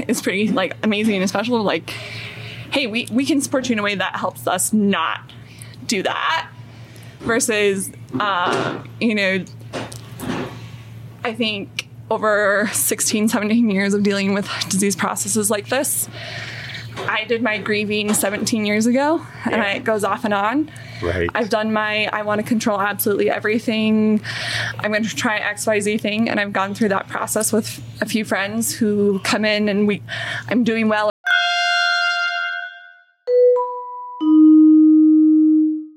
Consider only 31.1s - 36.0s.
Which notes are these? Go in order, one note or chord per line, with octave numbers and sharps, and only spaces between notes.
F5 F#6 G6
B4
B5
D#4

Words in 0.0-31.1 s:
is pretty like amazing and special. Like, hey, we, we can support you in a way that helps us not do that. Versus, uh, you know, I think over 16, 17 years of dealing with disease processes like this, I did my grieving 17 years ago, and I, it goes off and on. Right. I've done my I want to control absolutely everything. I'm going to try XYZ thing and I've gone through that process with a few friends who come in and we I'm doing well